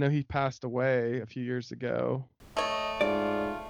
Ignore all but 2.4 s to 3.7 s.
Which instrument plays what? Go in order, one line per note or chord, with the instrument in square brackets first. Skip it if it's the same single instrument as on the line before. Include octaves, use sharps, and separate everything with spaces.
[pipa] A3 C#5 [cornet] D#5
[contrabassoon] G#2 [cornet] F4 [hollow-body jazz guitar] D5